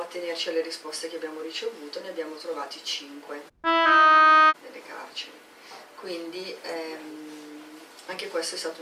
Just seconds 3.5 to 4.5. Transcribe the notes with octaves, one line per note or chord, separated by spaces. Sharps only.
E4
D#4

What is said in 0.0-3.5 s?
attenerci alle risposte che abbiamo ricevuto, ne abbiamo trovati 5